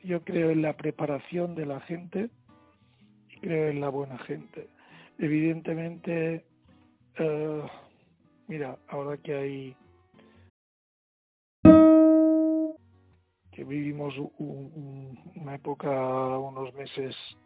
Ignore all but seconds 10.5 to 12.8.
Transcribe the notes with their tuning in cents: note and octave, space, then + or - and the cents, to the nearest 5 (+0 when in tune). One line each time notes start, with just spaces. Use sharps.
D#4 +30